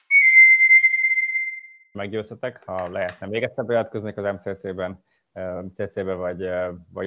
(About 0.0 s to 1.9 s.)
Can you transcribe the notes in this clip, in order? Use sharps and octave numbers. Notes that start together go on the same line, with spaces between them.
C#7
C7